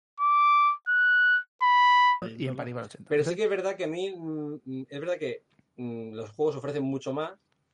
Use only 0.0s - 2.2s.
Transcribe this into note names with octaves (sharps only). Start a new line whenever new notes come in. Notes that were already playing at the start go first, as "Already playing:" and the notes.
D6
F#6
B5